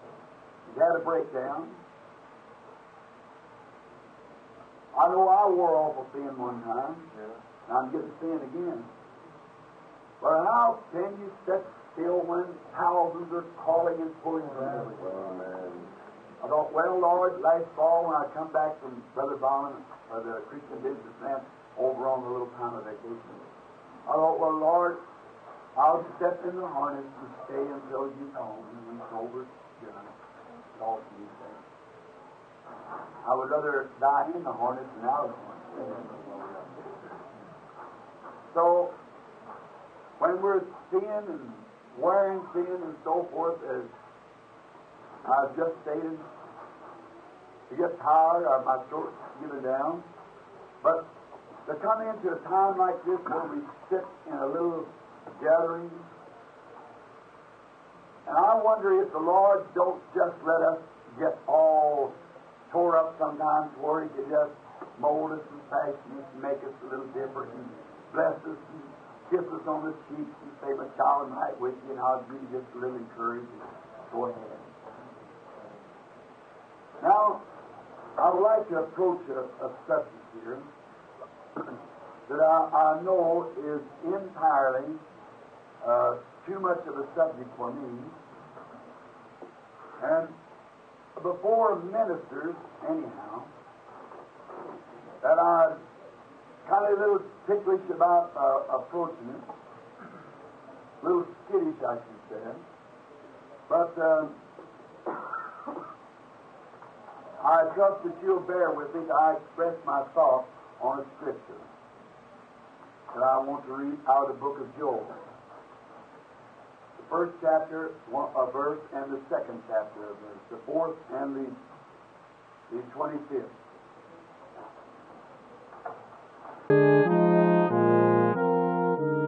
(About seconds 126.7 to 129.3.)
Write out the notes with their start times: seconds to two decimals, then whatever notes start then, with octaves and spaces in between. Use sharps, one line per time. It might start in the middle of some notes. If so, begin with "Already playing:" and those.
Already playing: D3 G#3 D4 G#4
127.05 F3 G#3 D#4
127.69 A#2 F3 G#3
128.33 F3 C4 F4 A#4
128.97 D3 G#3 D#4 A#4